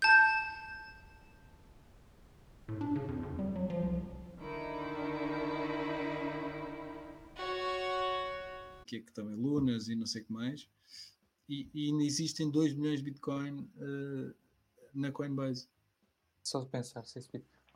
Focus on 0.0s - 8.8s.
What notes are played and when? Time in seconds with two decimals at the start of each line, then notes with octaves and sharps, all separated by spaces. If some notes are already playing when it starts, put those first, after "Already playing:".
0.02 A5 G6
2.68 A2
2.81 D4
2.95 C#3
3.08 F2
3.23 F2
3.39 G3
3.56 F#3
3.70 F3
3.83 C2
4.39 D3 D#3 D#4 E4
7.36 F#4 C#5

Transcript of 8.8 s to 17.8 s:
que, que também Lunas e não sei o que mais. E, e ainda existem 2 milhões de Bitcoin eh, na Coinbase. Só de pensar se esse Bitcoin.